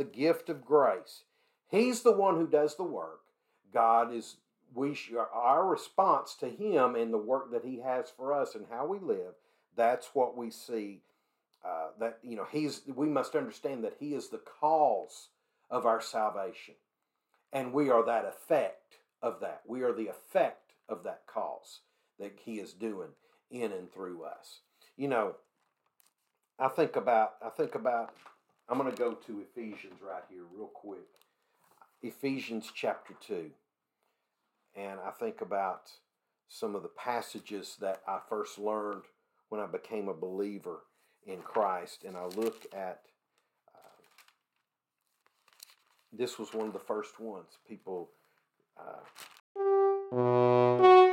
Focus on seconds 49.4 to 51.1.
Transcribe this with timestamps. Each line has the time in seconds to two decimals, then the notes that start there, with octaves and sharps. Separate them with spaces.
49.57 G4
50.12 B2
50.79 F#4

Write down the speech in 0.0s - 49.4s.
gift of grace. He's the one who does the work. God is we our response to him and the work that he has for us and how we live. That's what we see. Uh, that you know he's we must understand that he is the cause of our salvation, and we are that effect of that. We are the effect of that cause that he is doing in and through us. You know, I think about I think about I'm going to go to Ephesians right here real quick. Ephesians chapter 2. And I think about some of the passages that I first learned when I became a believer in Christ and I look at uh, this was one of the first ones people uh,